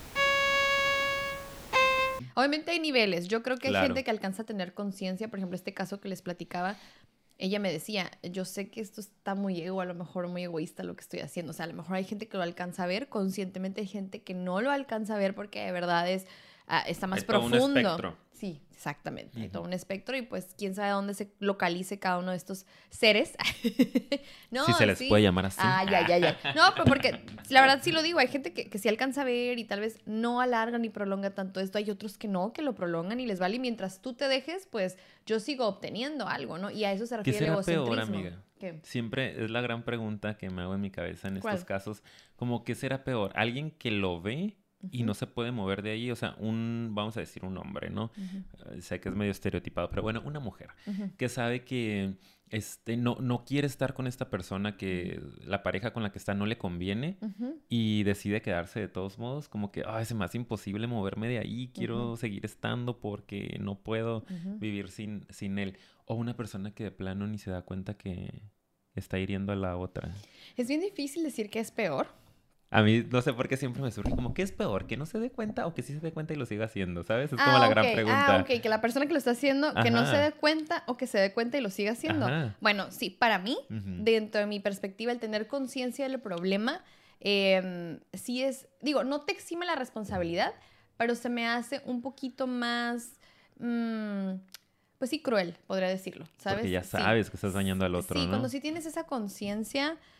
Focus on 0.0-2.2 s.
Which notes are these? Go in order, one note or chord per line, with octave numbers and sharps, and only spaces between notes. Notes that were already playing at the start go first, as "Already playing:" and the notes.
C#5
C5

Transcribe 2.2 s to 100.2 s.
Obviamente hay niveles, yo creo que hay gente que alcanza a tener conciencia, por ejemplo, este caso que les platicaba, ella me decía, yo sé que esto está muy ego, a lo mejor muy egoísta lo que estoy haciendo. O sea, a lo mejor hay gente que lo alcanza a ver, conscientemente hay gente que no lo alcanza a ver porque de verdad es, ah, está más profundo. Sí, exactamente. Hay todo un espectro y pues quién sabe dónde se localice cada uno de estos seres. no, si se les puede llamar así. Ah, ya, ya, ya. No, pero porque la verdad sí lo digo, hay gente que, que sí alcanza a ver y tal vez no alarga ni prolonga tanto esto. Hay otros que no, que lo prolongan y les vale. Y mientras tú te dejes, pues yo sigo obteniendo algo, ¿no? Y a eso se refiere el egocentrismo. peor, amiga? Siempre es la gran pregunta que me hago en mi cabeza en estos casos. Como, ¿qué será peor? ¿Alguien que lo ve y no se puede mover de ahí. O sea, un, vamos a decir un hombre, ¿no? Sé que es medio estereotipado, pero bueno, una mujer que sabe que este, no, no quiere estar con esta persona que la pareja con la que está no le conviene y decide quedarse de todos modos, como que, ay, es más imposible moverme de ahí, quiero seguir estando porque no puedo vivir sin, sin él. O una persona que de plano ni se da cuenta que está hiriendo a la otra. Es bien difícil decir que es peor a mí no sé por qué siempre me surge como, ¿qué es peor? ¿Que no se dé cuenta o que sí se dé cuenta y lo siga haciendo? ¿Sabes? Es como la gran pregunta. Ah, ok, que la persona que lo está haciendo, que no se dé cuenta o que se dé cuenta y lo siga haciendo. Bueno, sí, para mí, dentro de mi perspectiva, el tener conciencia del problema, eh, sí es, digo, no te exime la responsabilidad, pero se me hace un poquito más... Mm, pues sí, cruel, podría decirlo, ¿sabes? Porque ya Sí. sabes que estás dañando al otro, Sí, ¿no? cuando sí tienes esa conciencia,